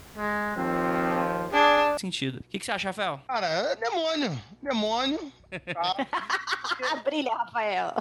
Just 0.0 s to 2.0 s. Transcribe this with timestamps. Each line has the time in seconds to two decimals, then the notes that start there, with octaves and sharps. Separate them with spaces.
0.17 G#3
0.56 D#2 F3 C4
1.53 D4 G#4